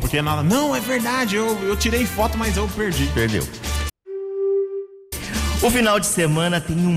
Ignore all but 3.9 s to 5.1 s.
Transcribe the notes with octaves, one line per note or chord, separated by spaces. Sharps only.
G4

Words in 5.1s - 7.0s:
O final de semana tem um